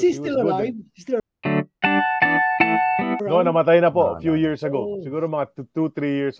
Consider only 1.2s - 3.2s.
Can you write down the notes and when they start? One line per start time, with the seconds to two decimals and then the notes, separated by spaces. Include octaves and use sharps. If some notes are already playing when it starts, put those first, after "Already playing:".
1.45 D3 F#3 A3
1.84 G3 D4 F#5 A5
2.22 E3 B3 D4 F#5 A5
2.60 E3 A3 E4 F#5 A5
2.99 G3 B3 E4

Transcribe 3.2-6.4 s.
No, around? namatay na po a No, few no. years ago. Oh. Siguro mga 2 3 years